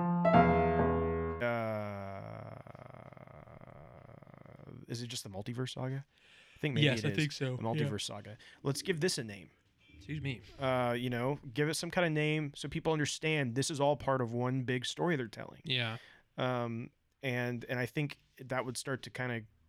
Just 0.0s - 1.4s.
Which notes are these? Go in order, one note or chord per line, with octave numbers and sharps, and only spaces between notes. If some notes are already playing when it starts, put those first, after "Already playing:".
Already playing: F3
E5
E2 F5
E2